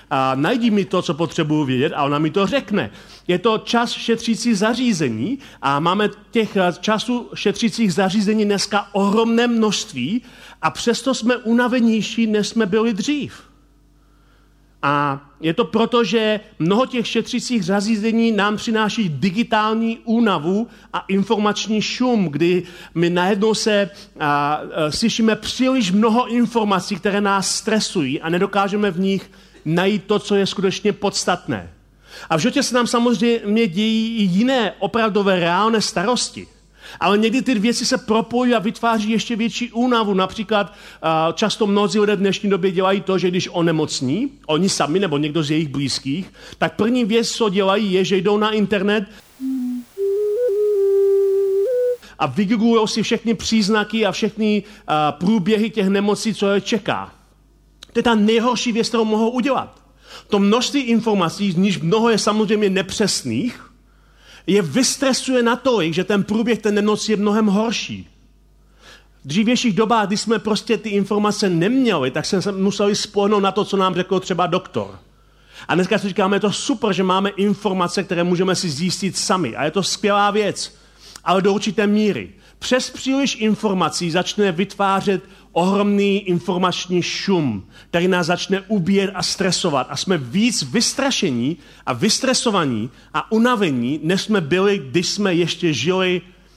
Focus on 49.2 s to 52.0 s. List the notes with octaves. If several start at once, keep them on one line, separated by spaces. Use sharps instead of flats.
C4
B3
G4
G#4
B4
G4
G#4
G4
C5
B4